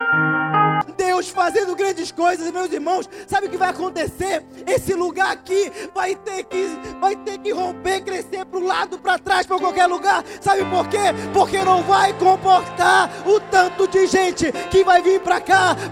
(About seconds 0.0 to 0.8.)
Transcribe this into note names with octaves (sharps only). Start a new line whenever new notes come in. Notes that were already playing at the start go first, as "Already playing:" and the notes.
Already playing: C4 A#4
D#3
C4
D#4 G#4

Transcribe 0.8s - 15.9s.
Deus fazendo grandes coisas, meus irmãos. Sabe o que vai acontecer? Esse lugar aqui vai ter que, vai ter que romper, crescer para o lado, para trás, para qualquer lugar. Sabe por quê? Porque não vai comportar o tanto de gente que vai vir para cá